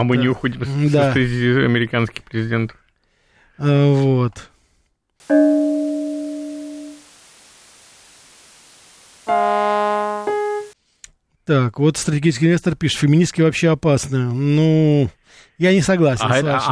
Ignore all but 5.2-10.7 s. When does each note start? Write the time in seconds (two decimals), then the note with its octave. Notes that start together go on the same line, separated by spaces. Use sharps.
5.30 D4 C#5 D#5
9.29 G#3 F5
10.27 G#4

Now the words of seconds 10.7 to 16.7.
Так, вот стратегический инвестор пишет, феминистки вообще опасны. Ну, я не согласен а, с вашим.